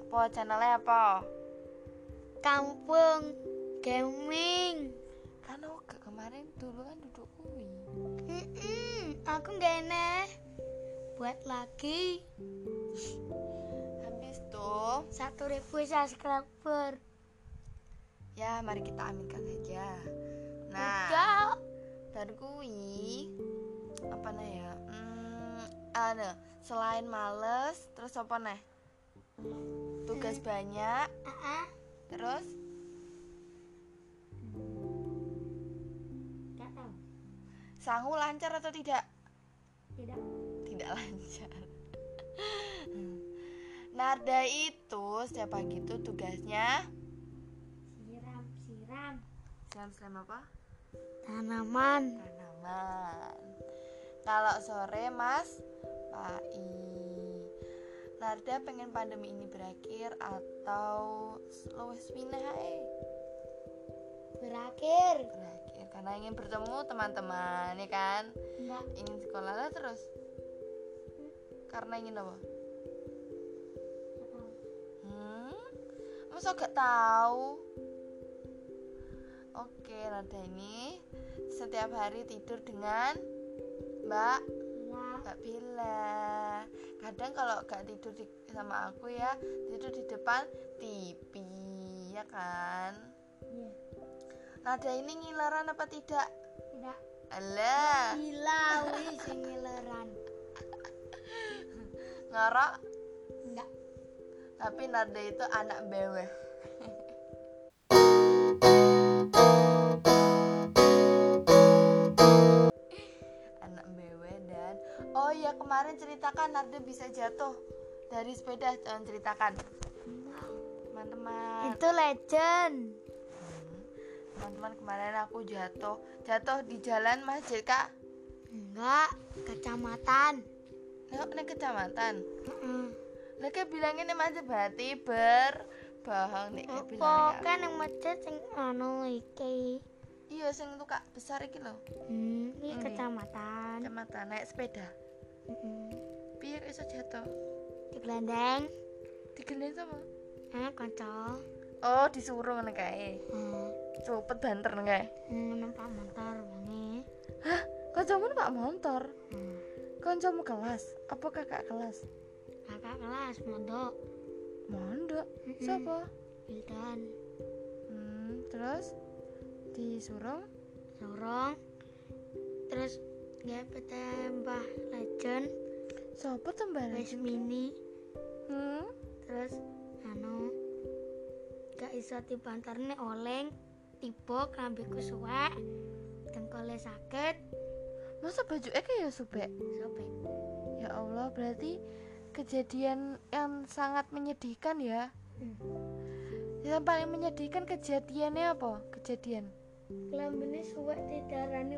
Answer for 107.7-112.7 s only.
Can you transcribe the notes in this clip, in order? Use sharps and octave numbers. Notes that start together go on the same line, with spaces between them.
B2 G#3 D#4 A#4
B2 G#3 D#4 F#4
E3 A#3 D#4 G#4
E3 G#3 B3
B2 G#3 C#4 G#4
E3 G#3 C#4
E3 A#3 D#4 G#4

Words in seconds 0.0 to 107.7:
Po channelnya apa? kampung gaming Kan oke kemarin dulu kan duduk kui. Mm-mm, aku nggak enak buat lagi Habis tuh satu ribu subscriber ya mari kita aminkan saja. Nah, Udah. Dan kui apa nah ya? Hmm, ada selain males terus apa nih? Tugas banyak Ah, ah. terus Nggak tahu sangu lancar atau tidak? tidak Tidak lancar. Narda itu setiap pagi itu tugasnya siram siram siram-siram apa? Tanaman tanaman. Kalau sore Mas Pai. Narda pengen pandemi ini berakhir atau luwes pindah ae? berakhir Berakhir karena ingin bertemu teman-teman ya kan? enggak Ingin sekolah lah terus. Karena ingin apa? Hmm? Masa gak tahu? Oke, Narda ini setiap hari tidur dengan Mbak iya Mbak Bila. Kadang kalau gak tidur di, sama aku ya, tidur di depan TV, ya kan? iya Nada ini ngileran apa tidak? tidak Alah, gila wih singileran ngorok. enggak Tapi Nada itu anak beweh.